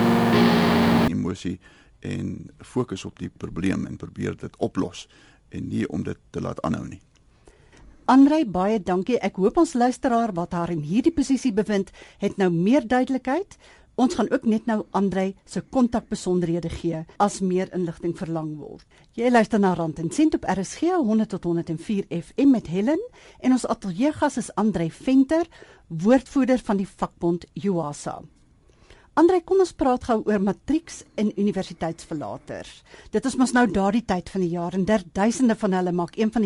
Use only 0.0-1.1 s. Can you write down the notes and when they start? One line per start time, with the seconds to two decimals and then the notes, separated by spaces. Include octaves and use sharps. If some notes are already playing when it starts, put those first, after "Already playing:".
Already playing: A#2 F#3 A#3
0.33 F#2 F3 A#3 G#4